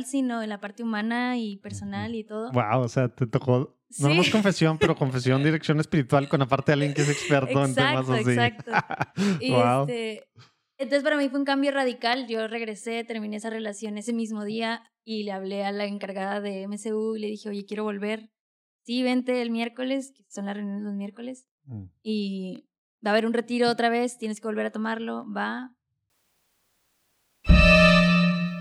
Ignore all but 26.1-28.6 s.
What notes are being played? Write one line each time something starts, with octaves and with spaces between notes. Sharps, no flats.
F3 D5 D#5 E6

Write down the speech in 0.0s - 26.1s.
sino en la parte humana y personal y todo. Wow, o sea, te tocó Sí. no nomás confesión, pero confesión, dirección espiritual con aparte de alguien que es experto en temas así. exacto. Y wow. este, entonces para mí fue un cambio radical. Yo regresé, terminé esa relación ese mismo día y le hablé a la encargada de MCU y le dije, oye, quiero volver. Sí, vente el miércoles, que son las reuniones los miércoles, Mm, y va a haber un retiro otra vez, tienes que volver a tomarlo. Va,